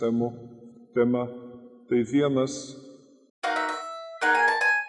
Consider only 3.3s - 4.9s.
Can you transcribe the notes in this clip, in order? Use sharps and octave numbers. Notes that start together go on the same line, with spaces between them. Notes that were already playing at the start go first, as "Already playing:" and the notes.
A#3 D#4 F#4 F5
E5
E5
A#3 D#4 G#4 F#5
G#5
A5
G#5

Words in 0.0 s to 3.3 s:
temu, tema, tai vienas